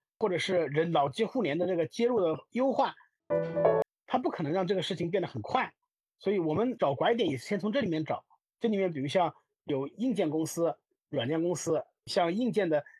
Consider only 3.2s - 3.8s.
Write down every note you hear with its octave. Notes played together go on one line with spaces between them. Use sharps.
E3 B4 D5
E3 D5
A4 C#5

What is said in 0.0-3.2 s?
或者是人脑机互联的这个接入的优化，